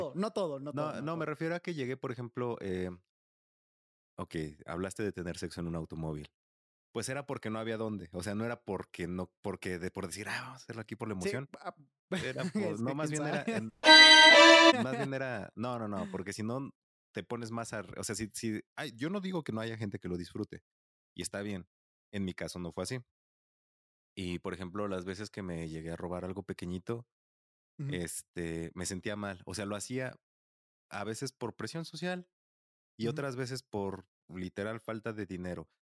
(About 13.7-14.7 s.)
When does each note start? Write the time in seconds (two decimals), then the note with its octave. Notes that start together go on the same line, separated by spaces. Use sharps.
13.84 D#4 G6 B6
14.32 E4 D5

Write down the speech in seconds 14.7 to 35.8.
más bien era, no, no, no, porque si no te pones más a, o sea, si, si, ay, yo no digo que no haya gente que lo disfrute y está bien. En mi caso no fue así. Y por ejemplo, las veces que me llegué a robar algo pequeñito, este, me sentía mal. O sea, lo hacía a veces por presión social y otras veces por literal falta de dinero.